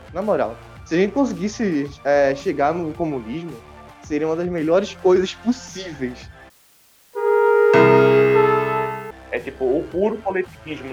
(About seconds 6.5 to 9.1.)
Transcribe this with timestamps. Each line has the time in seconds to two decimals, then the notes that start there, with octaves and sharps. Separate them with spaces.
7.16 G#4 A#4
7.74 C2
8.35 A4